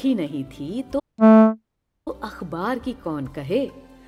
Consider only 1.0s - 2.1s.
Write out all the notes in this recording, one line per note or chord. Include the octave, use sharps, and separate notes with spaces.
A3